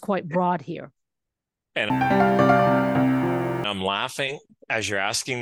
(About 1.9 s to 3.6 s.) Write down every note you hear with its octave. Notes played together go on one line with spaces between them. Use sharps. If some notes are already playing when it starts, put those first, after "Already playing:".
Already playing: C2 A5
G5
G3
F5
C2 D5
F5
D5
C3
C2
F3